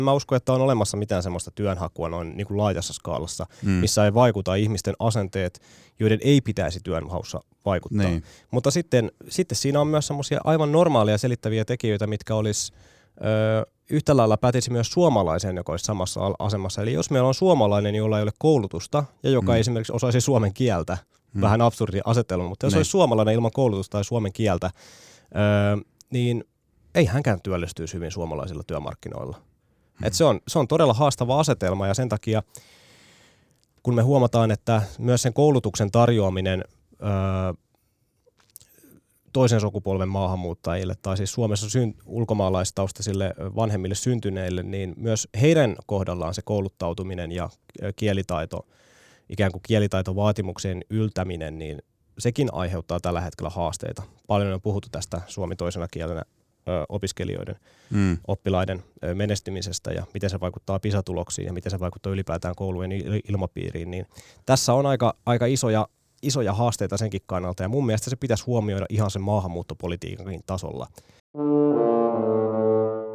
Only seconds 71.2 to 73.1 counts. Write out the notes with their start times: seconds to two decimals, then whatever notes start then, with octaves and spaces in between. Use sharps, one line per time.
71.35 D3
71.72 A#2
72.10 A2
72.49 A2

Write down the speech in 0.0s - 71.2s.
En mä usko, että on olemassa mitään semmoista työnhakua noin niin kuin laajassa skaalassa, mm. missä ei vaikuta ihmisten asenteet, joiden ei pitäisi työnhaussa vaikuttaa. Niin. Mutta sitten, sitten siinä on myös semmoisia aivan normaaleja selittäviä tekijöitä, mitkä olisi... Öö, yhtä lailla pätisi myös suomalaisen, joka olisi samassa asemassa. Eli jos meillä on suomalainen, jolla ei ole koulutusta ja joka mm. esimerkiksi osaisi suomen kieltä, mm. vähän absurdi asetelma, mutta jos ne. olisi suomalainen ilman koulutusta tai suomen kieltä, öö, niin ei hänkään työllistyisi hyvin suomalaisilla työmarkkinoilla. Mm. Et se, on, se on todella haastava asetelma ja sen takia, kun me huomataan, että myös sen koulutuksen tarjoaminen öö, toisen sukupolven maahanmuuttajille tai siis Suomessa syn, ulkomaalaistaustaisille vanhemmille syntyneille, niin myös heidän kohdallaan se kouluttautuminen ja kielitaito, ikään kuin kielitaitovaatimuksien yltäminen, niin sekin aiheuttaa tällä hetkellä haasteita. Paljon on puhuttu tästä suomi toisena kielenä opiskelijoiden, mm. oppilaiden menestymisestä ja miten se vaikuttaa PISA-tuloksiin ja miten se vaikuttaa ylipäätään koulujen ilmapiiriin, niin tässä on aika, aika isoja isoja haasteita senkin kannalta ja mun mielestä se pitäisi huomioida ihan sen maahanmuuttopolitiikankin tasolla,